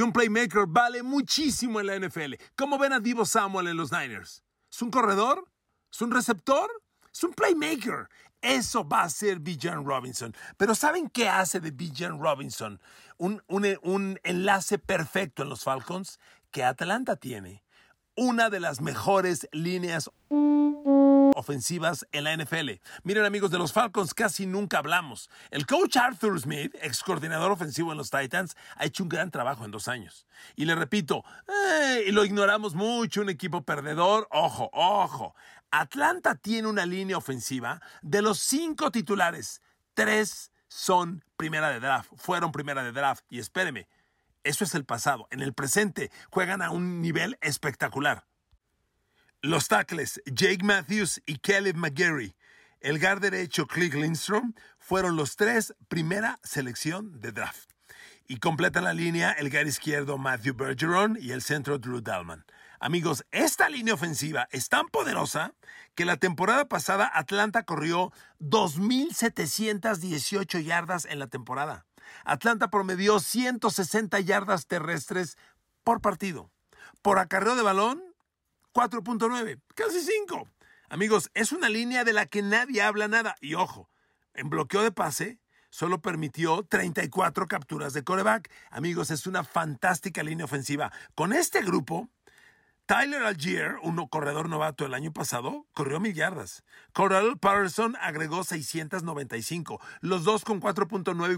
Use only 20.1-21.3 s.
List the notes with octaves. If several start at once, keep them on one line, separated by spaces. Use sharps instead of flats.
D4
C#4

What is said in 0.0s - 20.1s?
un playmaker vale muchísimo en la NFL. ¿Cómo ven a Divo Samuel en los Niners? ¿Es un corredor? ¿Es un receptor? Es un playmaker. Eso va a ser Bijan Robinson. Pero ¿saben qué hace de Bijan Robinson un, un enlace perfecto en los Falcons? Que Atlanta tiene una de las mejores líneas